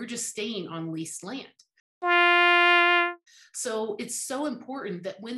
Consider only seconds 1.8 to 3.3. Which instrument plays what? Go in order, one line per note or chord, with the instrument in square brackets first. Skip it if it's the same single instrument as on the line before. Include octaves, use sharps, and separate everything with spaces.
[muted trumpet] F4